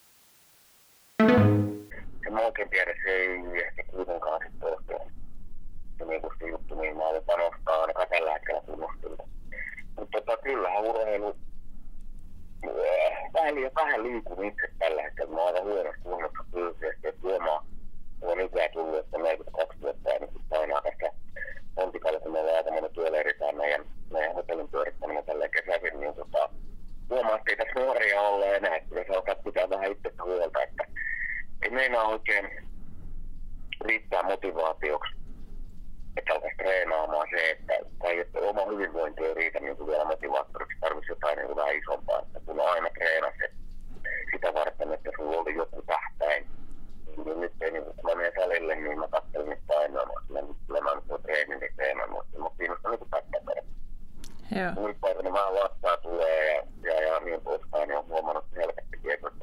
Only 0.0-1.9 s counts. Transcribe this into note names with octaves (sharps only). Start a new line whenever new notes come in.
A3
B3
G#2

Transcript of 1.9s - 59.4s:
se mä oikein tiedä, se ei ehkä kuitenkaan sitten oikein se niin kuin se juttu, niin mä olin panostaa ainakaan tällä hetkellä kunnostunut. Mutta tota, kyllähän urheilu vähän, liian, vähän liikun itse tällä hetkellä. Mä oon aika huonossa kunnossa fyysisesti, että huomaa, kun on ikää tullut, että 42 vuotta ja nyt painaa tästä Pontikalle, kun meillä on aika monen työleiritään meidän, meidän hotellin pyörittäminen tällä kesäisin, niin tota, huomaa, että ei tässä nuoria ole enää, että se alkaa pitää vähän itsestä huolta, että ei meinaa oikein riittää motivaatioksi, että alkaisi treenaamaan se, että, tai että oma hyvinvointi ei riitä niin kuin vielä motivaattoriksi, tarvitsisi jotain niin kuin vähän isompaa, että kun aina treenasi sitä varten, että sulla oli joku tähtäin, niin nyt ei, niin kun mä menen salille, niin mä katselin niitä painoa, kyllä, kyllä mä nyt treenin niin treenannut, mutta mä kiinnostaa niin kuin pätkäperä. Joo. Nyt paikani vähän lattaa tulee ja, ja, ja niin poispäin, niin on huomannut helposti että